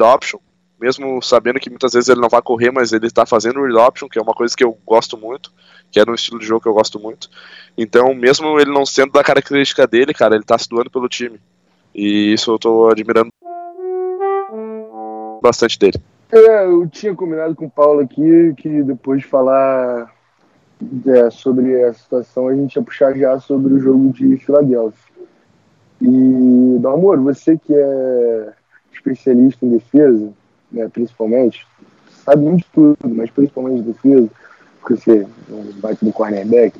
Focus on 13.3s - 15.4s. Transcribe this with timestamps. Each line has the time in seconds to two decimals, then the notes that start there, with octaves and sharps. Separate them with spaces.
13.44 F4
13.77 F#4
14.18 G4
14.50 A3
14.90 A2